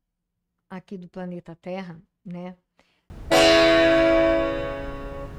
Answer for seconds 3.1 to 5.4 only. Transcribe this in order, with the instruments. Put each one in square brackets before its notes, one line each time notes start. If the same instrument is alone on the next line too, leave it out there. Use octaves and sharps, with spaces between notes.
[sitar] C#3 B3 C#4 [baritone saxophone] E4